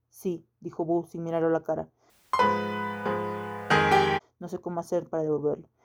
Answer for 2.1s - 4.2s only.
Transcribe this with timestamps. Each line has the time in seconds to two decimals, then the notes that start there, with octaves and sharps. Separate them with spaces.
2.33 C6
2.39 G#2 F3 G#3 B4 B5
3.05 G#2 F3 G#3
3.70 F2 D#3 G#3 G#4 G#5
3.91 G4 G5